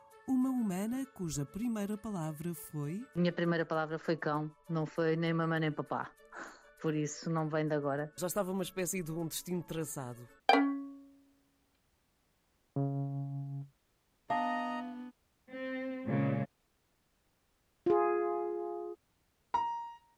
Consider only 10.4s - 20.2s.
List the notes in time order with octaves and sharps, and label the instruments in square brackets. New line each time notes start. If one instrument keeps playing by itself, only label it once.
[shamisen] C#4 G5
[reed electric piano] C#3
[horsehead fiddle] B3 [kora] D4 [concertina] D#5 A#5 [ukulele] F5
[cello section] C4
A#2 C#3 G#3
[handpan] F4 G#4
[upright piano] A#5